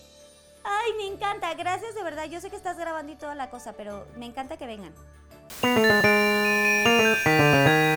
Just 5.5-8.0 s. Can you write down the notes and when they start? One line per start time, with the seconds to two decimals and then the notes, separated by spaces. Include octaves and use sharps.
5.63 B3 F7
5.76 A3
5.84 A6
5.90 G#3
6.04 G#3 D7
6.24 D7
6.45 D#7
6.65 D#7
6.85 A#3 F7
6.99 A3
7.05 G6
7.26 D#3 B6
7.39 D3
7.46 D#7
7.53 C#3
7.66 D#3 G#6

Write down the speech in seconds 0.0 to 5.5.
Ay, me encanta. Gracias de verdad. Yo sé que estás grabando y toda la cosa, pero me encanta que vengan.